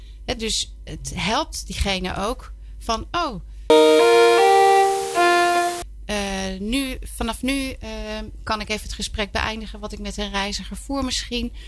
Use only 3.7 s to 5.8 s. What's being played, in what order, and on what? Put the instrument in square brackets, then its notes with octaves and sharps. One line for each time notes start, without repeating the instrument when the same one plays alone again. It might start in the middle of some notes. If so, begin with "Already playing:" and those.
Already playing: [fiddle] D#4 [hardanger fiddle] A#4
[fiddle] F4
G4
[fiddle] F4 [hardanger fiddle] F5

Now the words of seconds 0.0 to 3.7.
dus het helpt diegene ook van, oh,